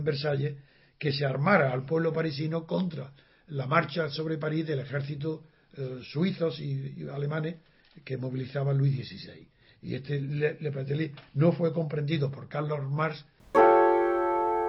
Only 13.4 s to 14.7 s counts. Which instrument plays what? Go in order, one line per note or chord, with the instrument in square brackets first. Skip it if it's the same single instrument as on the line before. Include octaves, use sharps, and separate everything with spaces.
[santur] F4 G4 A4 C#5